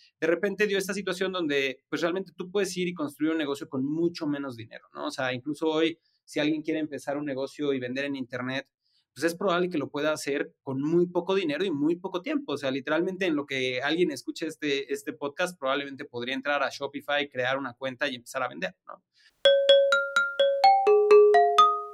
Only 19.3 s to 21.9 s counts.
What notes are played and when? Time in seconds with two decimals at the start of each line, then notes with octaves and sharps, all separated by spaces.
19.45 C#5
19.69 C#5
19.92 F6
20.16 F6
20.40 C#5
20.64 G5
20.87 G#4
21.11 G#4
21.34 F5
21.58 D#6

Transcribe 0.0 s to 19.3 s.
de repente dio esta situación donde pues realmente tú puedes ir y construir un negocio con mucho menos dinero, ¿no? O sea, incluso hoy, si alguien quiere empezar un negocio y vender en Internet, pues es probable que lo pueda hacer con muy poco dinero y muy poco tiempo. O sea, literalmente en lo que alguien escuche este, este podcast, probablemente podría entrar a Shopify, crear una cuenta y empezar a vender, ¿no?